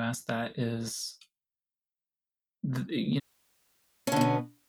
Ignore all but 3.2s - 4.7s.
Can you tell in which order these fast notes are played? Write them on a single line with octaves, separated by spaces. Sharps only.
C#4 D3 B2 B3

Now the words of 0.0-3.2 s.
ask that is you